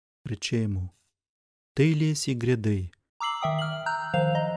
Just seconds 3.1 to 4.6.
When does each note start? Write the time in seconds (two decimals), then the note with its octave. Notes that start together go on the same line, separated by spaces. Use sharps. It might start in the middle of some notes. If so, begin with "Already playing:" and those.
3.20 A#5 D6 E6 C7 F#7
3.41 D#3 E5 G5 D#6
3.59 F6 F#7
3.86 A#5 E6 F#6 G6
4.14 D#3 F3 C5 F5 F7
4.35 D#5 A#5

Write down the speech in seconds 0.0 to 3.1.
Рече ему, «Ты ли си гряды,